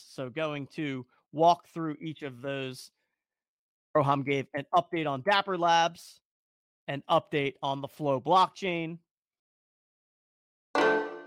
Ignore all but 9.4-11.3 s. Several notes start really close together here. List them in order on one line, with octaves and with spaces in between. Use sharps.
D4 F3 A3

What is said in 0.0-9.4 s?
So, going to walk through each of those. Roham gave an update on Dapper Labs, an update on the Flow blockchain,